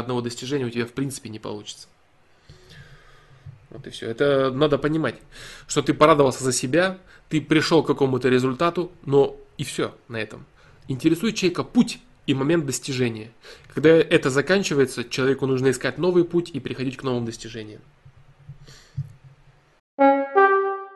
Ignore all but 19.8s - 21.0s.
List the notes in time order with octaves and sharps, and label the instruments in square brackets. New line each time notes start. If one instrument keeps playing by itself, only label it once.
[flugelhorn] C#4
G4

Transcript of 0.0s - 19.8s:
одного достижения у тебя в принципе не получится. Вот и все. Это надо понимать, что ты порадовался за себя, ты пришел к какому-то результату, но и все на этом. Интересует человека путь и момент достижения. Когда это заканчивается, человеку нужно искать новый путь и приходить к новым достижениям.